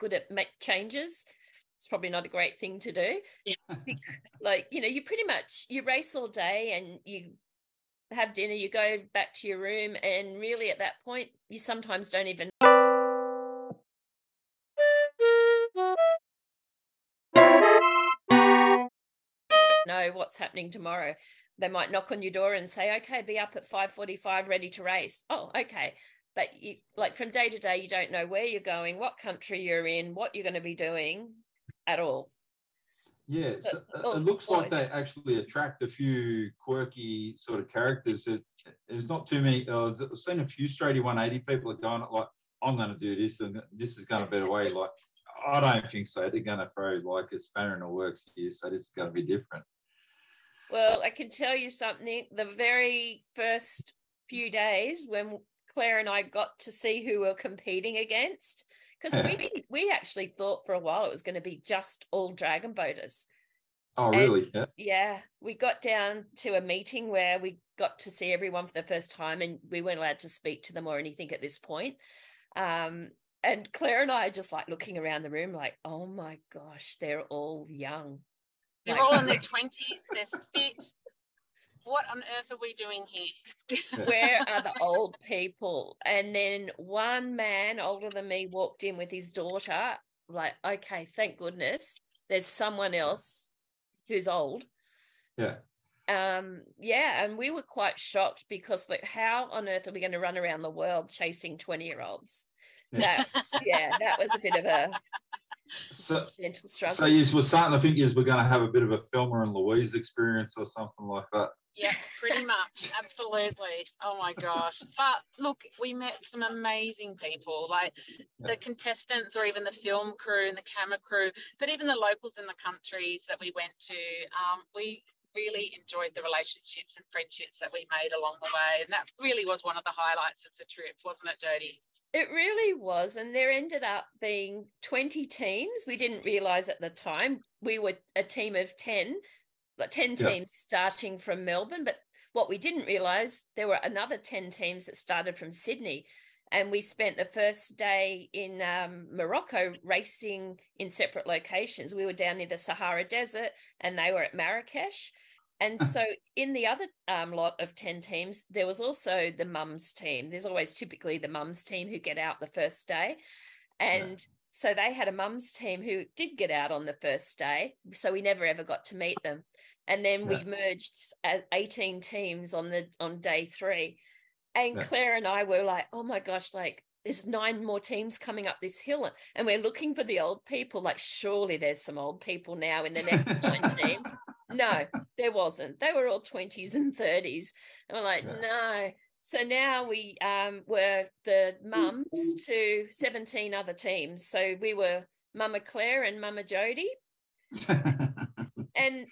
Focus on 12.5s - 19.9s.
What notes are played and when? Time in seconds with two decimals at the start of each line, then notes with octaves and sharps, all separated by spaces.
12.61 C4 B4 D5
14.78 D5
15.20 A#4
15.75 F#4
15.97 E5
17.36 C4 E4 F4 C#5 E5
17.61 G#4 A4 D#5
17.81 C6 E6
18.31 B3 G4 A#5 C#6
19.51 D#5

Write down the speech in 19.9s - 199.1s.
know what's happening tomorrow they might knock on your door and say, okay, be up at 5.45, ready to race. Oh, okay. But you like from day to day, you don't know where you're going, what country you're in, what you're going to be doing at all. Yeah, so it looks like they actually attract a few quirky sort of characters. there's not too many. Uh, I've seen a few straighty 180 people are going like, I'm going to do this, and this is going to be the way. Like, I don't think so. They're going to throw like a spanner in the works here, so this is going to be different. Well, I can tell you something. The very first few days when Claire and I got to see who we are competing against, because we we actually thought for a while it was going to be just all dragon boaters. Oh, really? yeah. Yeah. We got down to a meeting where we got to see everyone for the first time, and we weren't allowed to speak to them or anything at this point. Um, and Claire and I are just like looking around the room, like, oh my gosh, they're all young. They're all in their 20s, they're fit. What on earth are we doing here? Where are the old people? And then one man older than me walked in with his daughter, like, okay, thank goodness there's someone else who's old. Yeah. Um, yeah, and we were quite shocked because like how on earth are we going to run around the world chasing 20 year olds? That yeah, that was a bit of a so, mental struggle. So you were starting to think you were going to have a bit of a Thelma and Louise experience or something like that. Yeah, pretty much. Absolutely. Oh my gosh. But look, we met some amazing people, like yeah. the contestants or even the film crew and the camera crew, but even the locals in the countries that we went to. Um, we really enjoyed the relationships and friendships that we made along the way. And that really was one of the highlights of the trip, wasn't it, Jodie? It really was. And there ended up being 20 teams. We didn't realize at the time we were a team of 10 like 10 teams yeah. starting from Melbourne. But what we didn't realize, there were another 10 teams that started from Sydney. And we spent the first day in um, Morocco racing in separate locations. We were down near the Sahara Desert and they were at Marrakesh. And so in the other um, lot of 10 teams, there was also the mums team. There's always typically the mums team who get out the first day. And yeah. so they had a mums team who did get out on the first day. So we never ever got to meet them and then yeah. we merged 18 teams on the on day three and yeah. claire and i were like oh my gosh like there's nine more teams coming up this hill and we're looking for the old people like surely there's some old people now in the next nine teams no there wasn't. They were all 20s and 30s and we're like yeah. no. So now we um, were the mums to 17 other teams. So we were mama claire and mama jodie. And